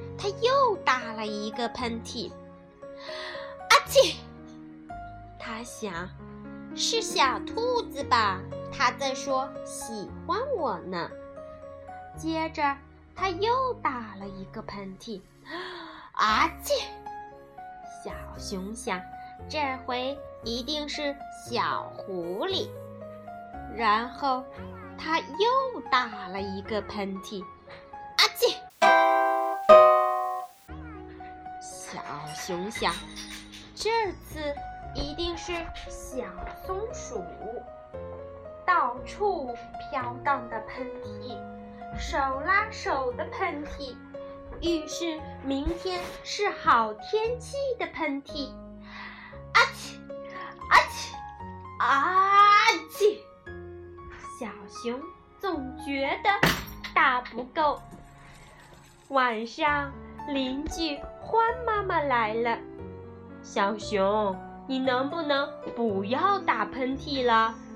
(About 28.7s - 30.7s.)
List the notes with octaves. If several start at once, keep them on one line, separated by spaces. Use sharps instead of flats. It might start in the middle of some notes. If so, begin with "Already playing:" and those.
E4 G4 C5 G5
F#4 C5 D#5